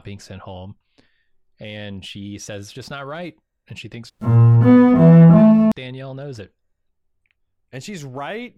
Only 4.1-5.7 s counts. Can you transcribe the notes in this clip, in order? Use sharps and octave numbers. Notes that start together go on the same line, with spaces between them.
A#2
B3
E3
A3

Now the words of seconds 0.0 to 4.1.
being sent home. And she says it's just not right. And she thinks